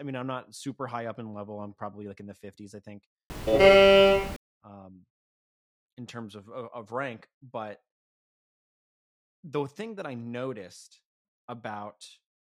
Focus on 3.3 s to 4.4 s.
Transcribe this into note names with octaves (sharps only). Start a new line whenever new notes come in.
A2
C#3
G3